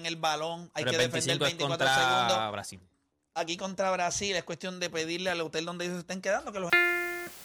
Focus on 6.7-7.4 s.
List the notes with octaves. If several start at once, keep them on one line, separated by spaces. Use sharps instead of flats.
F4